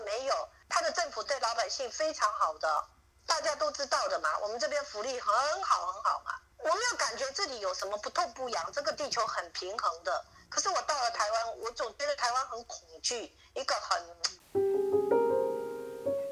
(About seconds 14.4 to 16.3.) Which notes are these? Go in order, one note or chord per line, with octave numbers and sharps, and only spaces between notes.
G4
G#4
G#4
A#4
C5
C#5